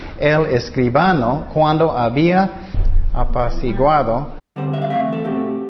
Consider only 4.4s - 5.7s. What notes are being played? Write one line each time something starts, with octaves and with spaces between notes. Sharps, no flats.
D3 G3 C4 C5
E5
F5
E3 A3 C4 E5
A4
B2 A3 C4 G4